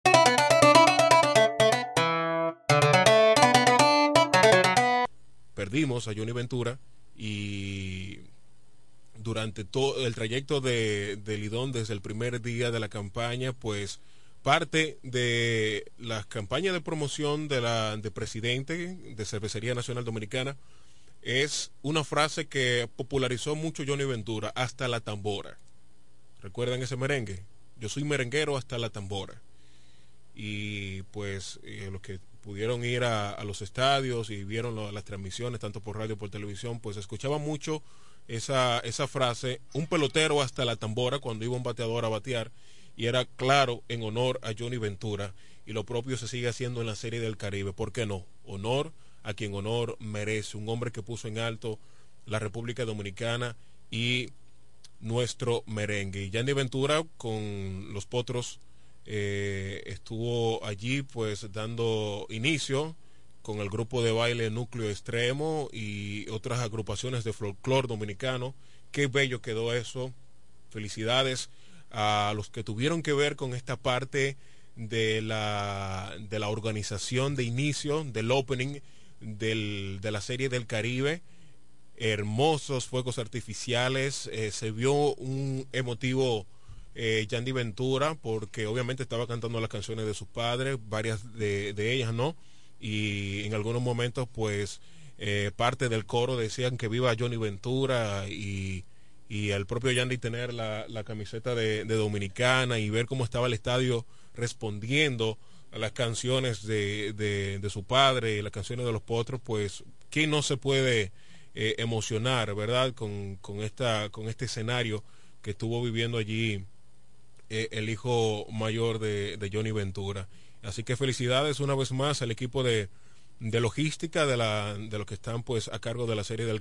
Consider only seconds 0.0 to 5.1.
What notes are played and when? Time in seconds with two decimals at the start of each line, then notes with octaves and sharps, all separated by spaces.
0.06 F#4
0.14 E4
0.26 B3
0.38 D4
0.50 E4
0.62 D4
0.75 E4
0.87 F#4
0.99 E4
1.11 E4
1.23 D4
1.35 A3
1.60 A3
1.72 B3
1.97 E3
2.70 D3
2.82 D3
2.93 F#3
3.06 A3
3.36 D4
3.42 B3
3.54 B3
3.67 B3
3.79 D4
4.15 E4
4.34 F#3
4.43 A3
4.52 F#3
4.64 F#3
4.77 B3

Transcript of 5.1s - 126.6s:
perdimos a Johnny Ventura y durante todo el trayecto de, de Lidón desde el primer día de la campaña pues parte de las campañas de promoción de la de presidente de Cervecería Nacional Dominicana es una frase que popularizó mucho Johnny Ventura, hasta la tambora. ¿Recuerdan ese merengue? Yo soy merenguero hasta la tambora. Y pues eh, los que pudieron ir a, los estadios y vieron las transmisiones, tanto por radio por televisión, pues escuchaban mucho esa, esa frase, un pelotero hasta la tambora, cuando iba un bateador a batear y era claro en honor a Johnny Ventura y lo propio se sigue haciendo en la serie del Caribe. ¿Por qué no? Honor a quien honor merece, un hombre que puso en alto la República Dominicana y nuestro merengue. Y Johnny Ventura con los potros eh, estuvo allí pues dando inicio con el grupo de baile Núcleo Extremo y otras agrupaciones de folclore dominicano. Qué bello quedó eso. Felicidades a los que tuvieron que ver con esta parte de la, de la organización de inicio, del opening del, de la serie del Caribe. Hermosos fuegos artificiales. Eh, se vio un emotivo eh, Ventura, porque obviamente estaba cantando las canciones de sus padres, varias de, de ellas, ¿no? Y en algunos momentos, pues, eh, parte del coro decían que viva Johnny Ventura y, y el propio Yandy tener la, la camiseta de, de, Dominicana y ver cómo estaba el estadio respondiendo a las canciones de, de, de su padre y las canciones de los potros, pues, ¿quién no se puede eh, emocionar, verdad? Con, con, esta, con este escenario que estuvo viviendo allí eh, el hijo mayor de, de, Johnny Ventura. Así que felicidades una vez más al equipo de, de logística de, la, de los que están pues a cargo de la Serie del